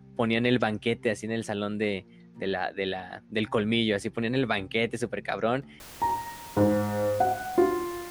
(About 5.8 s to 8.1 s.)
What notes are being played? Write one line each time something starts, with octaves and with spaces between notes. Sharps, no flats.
A#5
G#2
F#5
F4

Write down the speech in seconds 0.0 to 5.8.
ponían el banquete así en el salón de, de la, de la, del colmillo, así ponían el banquete súper cabrón